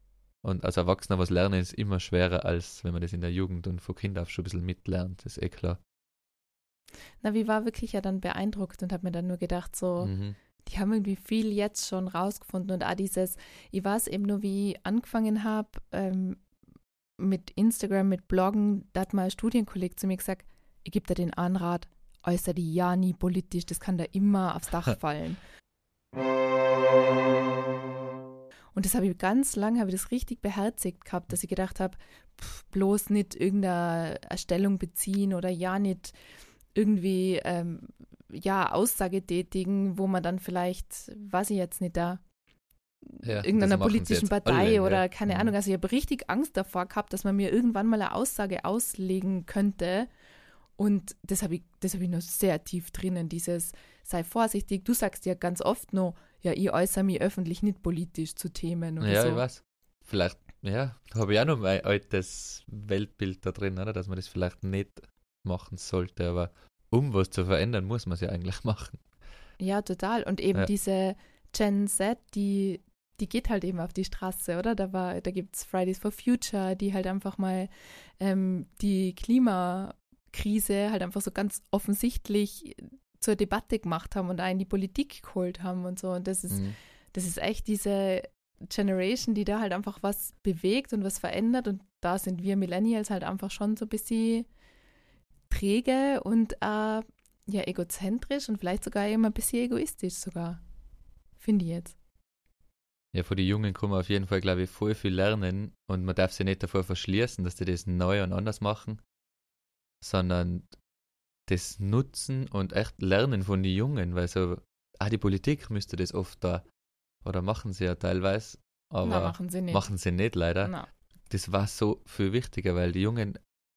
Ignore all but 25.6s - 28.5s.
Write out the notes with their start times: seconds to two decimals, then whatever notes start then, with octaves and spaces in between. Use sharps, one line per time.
26.16 C3 C5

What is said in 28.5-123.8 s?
Und das habe ich ganz lange, habe ich das richtig beherzigt gehabt, dass ich gedacht habe, pff, bloß nicht irgendeine Erstellung beziehen oder ja nicht irgendwie ähm, ja Aussage tätigen, wo man dann vielleicht, weiß ich jetzt nicht, da Ja, irgendeiner politischen Partei alle, oder ja. keine Mhm. Ahnung. Also ich habe richtig Angst davor gehabt, dass man mir irgendwann mal eine Aussage auslegen könnte. Und das habe ich, das habe ich noch sehr tief drinnen, dieses sei vorsichtig. Du sagst ja ganz oft noch, ja, ich äußere mich öffentlich nicht politisch zu Themen oder Ja, so. ich weiß. Vielleicht, ja, habe ich auch noch mein altes Weltbild da drin, oder? Dass man das vielleicht nicht machen sollte, aber um was zu verändern, muss man es ja eigentlich machen. Ja, total. Und eben Ja. diese Gen Z, die, die geht halt eben auf die Straße, oder? Da war, da gibt's Fridays for Future, die halt einfach mal ähm, die Klimakrise halt einfach so ganz offensichtlich zur Debatte gemacht haben und in die Politik geholt haben und so. Und das ist, Mhm. das ist echt diese Generation, die da halt einfach was bewegt und was verändert. Und da sind wir Millennials halt einfach schon so ein bisschen träge und äh, ja egozentrisch und vielleicht sogar immer ein bisschen egoistisch sogar. Finde ich jetzt. Ja, von den Jungen kann man auf jeden Fall, glaube ich, voll viel lernen und man darf sich nicht davor verschließen, dass die das neu und anders machen, sondern das nutzen und echt lernen von den Jungen, weil so, ah, die Politik müsste das oft da, oder machen sie ja teilweise, aber Na, machen sie nicht. machen sie nicht leider. Na. Das war so viel wichtiger, weil die Jungen